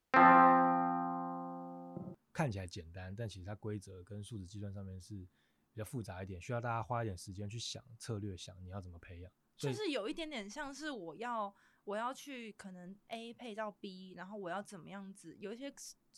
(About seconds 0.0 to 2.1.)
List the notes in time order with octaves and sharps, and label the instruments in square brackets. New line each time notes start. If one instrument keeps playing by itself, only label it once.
[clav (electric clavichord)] F3 C4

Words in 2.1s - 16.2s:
看起来简单，但其实它规则跟数值计算上面是。比较复杂一点，需要大家花一点时间去想策略，想你要怎么培养。就是有一点点像是我要 我要去可能 A 配到 B，然后我要怎么样子？有一些